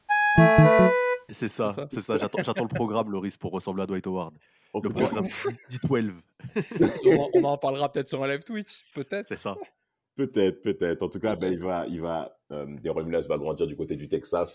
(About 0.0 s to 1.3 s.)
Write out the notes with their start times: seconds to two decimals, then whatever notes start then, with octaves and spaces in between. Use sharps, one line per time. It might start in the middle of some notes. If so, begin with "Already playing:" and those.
0.10 G#5
0.37 E3 A3
0.58 D#3
0.64 B4
0.79 F#3